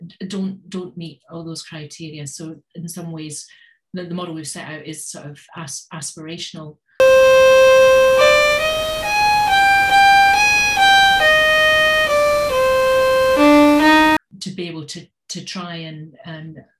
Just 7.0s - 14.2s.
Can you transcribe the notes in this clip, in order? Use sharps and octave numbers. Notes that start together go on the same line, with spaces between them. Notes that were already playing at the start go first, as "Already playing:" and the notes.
Already playing: C5
D5
D#5
G#5
G5
G5
G#5
G5
D#5
D5
C5
D4
D#4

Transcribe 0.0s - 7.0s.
don't don't meet all those criteria. So in some ways, the, the model we've set out is sort of as, aspirational